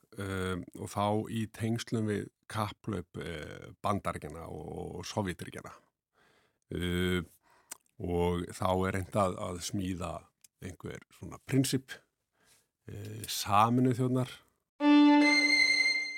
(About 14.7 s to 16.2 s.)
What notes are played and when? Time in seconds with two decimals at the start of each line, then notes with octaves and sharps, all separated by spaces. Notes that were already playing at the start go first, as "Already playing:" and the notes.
14.81 D4
15.23 C7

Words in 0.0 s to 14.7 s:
um, og þá í tengslum við kapplöp bandaríkjana og, sovjetríkjana uh, og þá er reyndað að smíða einhver svona prinsip uh, saminu þjóðnar